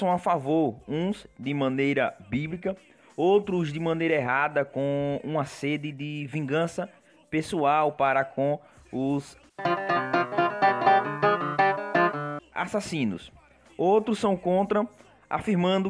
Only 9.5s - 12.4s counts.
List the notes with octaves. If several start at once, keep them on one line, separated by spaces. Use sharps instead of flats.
G3
F3 F4
G3
F3 F4
C3
B2 F3 F4
G#3
F3 F4
G#3
G3 G4
B2
F4
G3 G#3 G4
D3
F3 G#3 G#4
D3
D3 G3 G4
G#3
F3 G#3 F4
D3